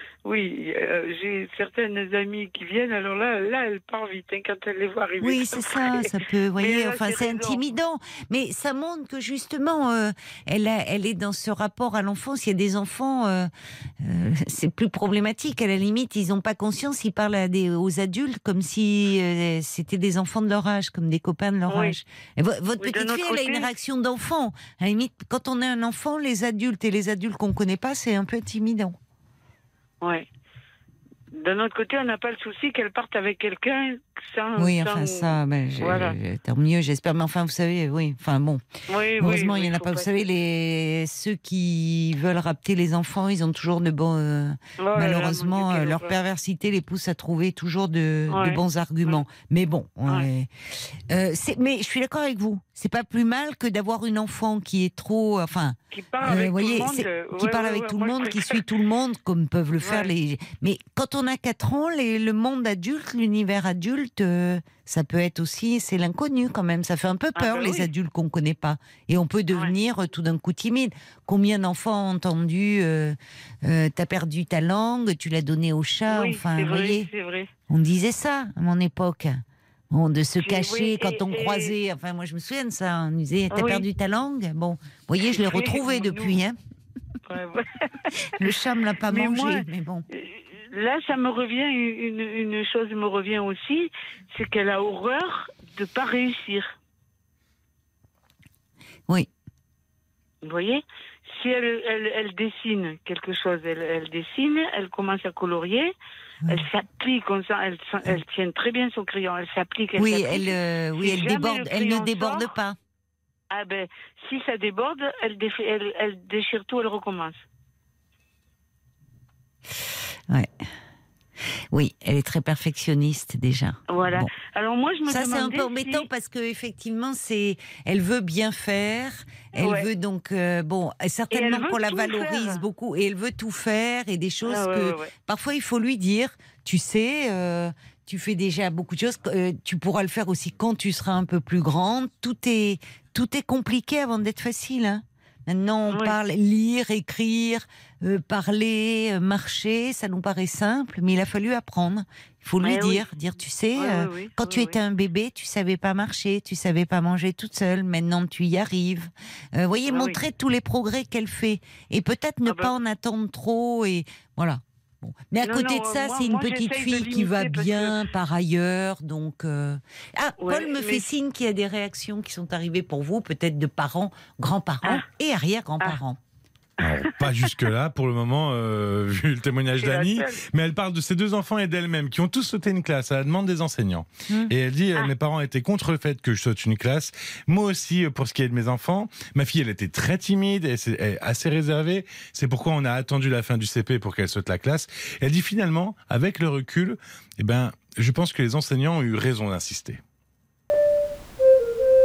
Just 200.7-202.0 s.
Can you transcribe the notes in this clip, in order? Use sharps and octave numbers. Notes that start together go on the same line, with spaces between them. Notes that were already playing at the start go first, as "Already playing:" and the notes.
Already playing: D5
C5
A#4
C5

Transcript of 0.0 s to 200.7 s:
oui, euh, j'ai certaines amies qui viennent, alors là, là, elles partent vite, hein, quand elles les voient arriver. Oui, c'est ça, ça peut, vous voyez, enfin, c'est intimidant. Mais ça montre que justement, euh, elle, a, elle est dans ce rapport à l'enfance. Il y a des enfants, euh, euh, c'est plus problématique. À la limite, ils n'ont pas conscience, ils parlent à des, aux adultes comme si euh, c'était des enfants de leur âge, comme des copains de leur Oui. âge. Et votre Oui, petite fille, elle a une réaction d'enfant. À la limite, quand on est un enfant, les adultes et les adultes qu'on connaît pas, c'est un peu intimidant. Ouais. D'un autre côté, on n'a pas le souci qu'elles partent avec quelqu'un sans. Oui, sans- enfin ça, ben, Voilà. tant mieux, j'espère. Mais enfin, vous savez, oui, enfin bon. Oui, Heureusement, oui, il y en a pas. Vous savez, les ceux qui veulent rapter les enfants, ils ont toujours de bons. euh, Oh là, malheureusement, euh, quelle leur perversité les pousse à trouver toujours de, bons arguments. Mais bon, on Ouais. est- euh, mais je suis d'accord avec vous. C'est pas plus mal que d'avoir une enfant qui est trop, enfin, Qui parle euh, avec voyez, tout le monde. euh, qui ouais, parle ouais, avec ouais, tout le monde, qui suit tout le monde, comme peuvent le faire les. Mais quand on a 4 ans, les- le monde adulte, l'univers adulte, euh, ça peut être aussi, c'est l'inconnu quand même. Ça fait un peu Ah peur bah les oui. adultes qu'on connaît pas, et on peut devenir tout d'un coup timide. Combien d'enfants ont entendu euh, T'as perdu ta langue, tu l'as donnée au chat. Oui, enfin, vous voyez, vrai. on disait ça à mon époque. Bon, de se cacher oui, quand on croisait. Enfin, moi, je me souviens de ça. On disait, t'as Oui. perdu ta langue? Bon, vous voyez, je l'ai Oui, retrouvé nous- depuis. Hein. Ouais, ouais. Le chat me l'a pas Mais mangé, moi- mais bon. Euh, Là, ça me revient, une, une chose me revient aussi, c'est qu'elle a horreur de pas réussir. Oui. Vous voyez? Si elle, elle, elle dessine quelque chose, elle, elle dessine, elle commence à colorier, elle s'applique, on sent, elle, elle tient très bien son crayon, elle s'applique. elle Oui, elle, euh, oui, Si elle déborde, le elle ne déborde sort, pas. Ah ben, si ça déborde, elle, elle, elle déchire tout, elle recommence. Ouais. Oui, elle est très perfectionniste déjà. Voilà. Bon. Alors moi, je me Ça c'est un peu embêtant si- parce que effectivement c'est, elle veut bien faire, elle Ouais. veut donc euh, bon certainement qu'on la valorise faire. beaucoup et elle veut tout faire et des choses Ah ouais, que ouais. parfois il faut lui dire, tu sais, euh, tu fais déjà beaucoup de choses, euh, tu pourras le faire aussi quand tu seras un peu plus grande. Tout est tout est compliqué avant d'être facile. Hein. Maintenant, on Oui. parle lire, écrire, euh, parler, euh, marcher, ça nous paraît simple, mais il a fallu apprendre. Il faut lui oui. dire, dire, tu sais, Oui, euh, quand tu étais un bébé, tu savais pas marcher, tu savais pas manger toute seule. Maintenant, tu y arrives. Euh, voyez, Ah montrer tous les progrès qu'elle fait et peut-être ne Ah bah. pas en attendre trop et voilà. Bon. Mais à Non, côté non, de ça, c'est une moi, petite fille qui va bien par ailleurs, donc. euh, Ah, Ouais, Paul me mais- fait signe qu'il y a des réactions qui sont arrivées pour vous, peut-être de parents, grands-parents Ah. et arrière-grands-parents. Alors, pas jusque-là pour le moment, euh, vu le témoignage d'Annie, mais elle parle de ses deux enfants et d'elle-même qui ont tous sauté une classe à la demande des enseignants. Hmm. Et elle dit, euh, Ah. mes parents étaient contre le fait que je saute une classe. Moi aussi, euh, pour ce qui est de mes enfants, ma fille, elle était très timide, et assez réservée. C'est pourquoi on a attendu la fin du CP pour qu'elle saute la classe. Elle dit finalement, avec le recul, eh ben, je pense que les enseignants ont eu raison d'insister.